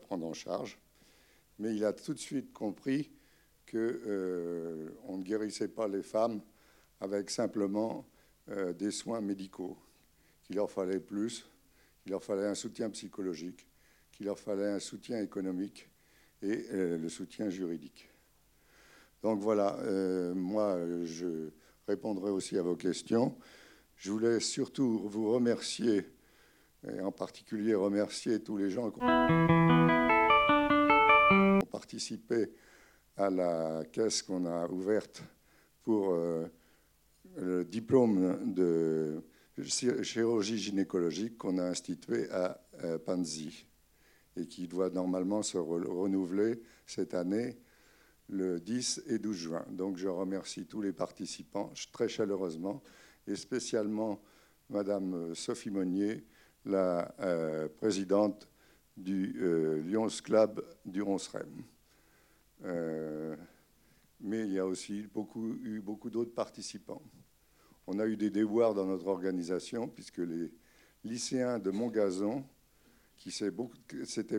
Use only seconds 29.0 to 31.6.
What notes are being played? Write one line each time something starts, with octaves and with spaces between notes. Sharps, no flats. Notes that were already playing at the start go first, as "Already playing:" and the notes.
Already playing: B3
E4
E3
E3
B3
E4
A4
D5
D4
D4
A4
D5
G3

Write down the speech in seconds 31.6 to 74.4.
ont participé à la caisse qu'on a ouverte pour euh, le diplôme de chirurgie gynécologique qu'on a institué à Panzi et qui doit normalement se renouveler cette année le 10 et 12 juin. Donc je remercie tous les participants très chaleureusement et spécialement Madame Sophie Monnier, la euh, présidente du euh, Lions Club du Ronsrem. Euh, mais il y a aussi beaucoup, eu beaucoup d'autres participants. On a eu des déboires dans notre organisation puisque les lycéens de Montgazon, qui s'étaient